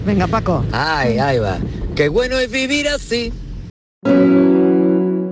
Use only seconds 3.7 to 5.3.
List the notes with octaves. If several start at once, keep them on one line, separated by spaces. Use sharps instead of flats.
E3 F#3 B3 C#4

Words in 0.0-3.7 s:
Venga, Paco. Ay, ahí va. Qué bueno es vivir así,